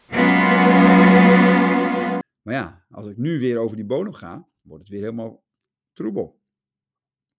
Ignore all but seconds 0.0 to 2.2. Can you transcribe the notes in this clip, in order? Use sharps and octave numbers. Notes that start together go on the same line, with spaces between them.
F#3 G#3 A#3 B3 C#4 F4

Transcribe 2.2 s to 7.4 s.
Maar ja, als ik nu weer over die bodem ga, wordt het weer helemaal troebel.